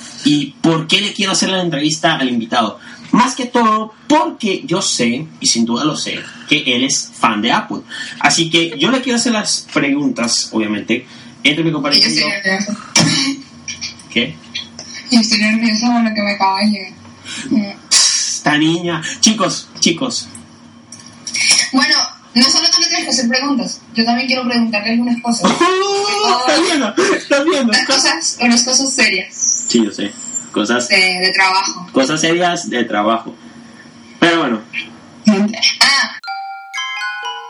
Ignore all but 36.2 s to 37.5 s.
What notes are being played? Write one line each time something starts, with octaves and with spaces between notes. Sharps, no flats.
G5 F6
C6 E6 G#6 C7 C#7
G#5 C6 F#6
A#4 B5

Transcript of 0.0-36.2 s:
¿Y por qué le quiero hacer la entrevista al invitado? Más que todo porque yo sé, y sin duda lo sé, que él es fan de Apple. Así que yo le quiero hacer las preguntas, obviamente, entre mi yo compañero estoy yo. nerviosa. ¿Qué? Yo estoy nerviosa con lo que me acaba de llegar. Esta niña. Chicos, chicos. Bueno, no solo tú le tienes que hacer preguntas, yo también quiero preguntarte algunas cosas. ¿Estás viendo? ¿Estás viendo? Unas cosas, unas cosas serias Sí, yo sé. Cosas, de, de trabajo. cosas serias de trabajo. Pero bueno. Ah,